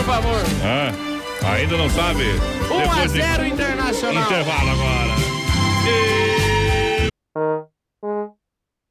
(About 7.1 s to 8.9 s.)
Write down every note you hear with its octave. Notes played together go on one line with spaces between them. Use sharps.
D#3
G#3